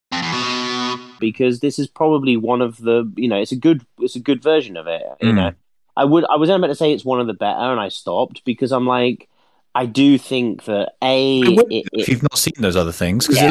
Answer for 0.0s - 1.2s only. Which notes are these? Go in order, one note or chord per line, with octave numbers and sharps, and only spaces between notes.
F2
E2
B2
B2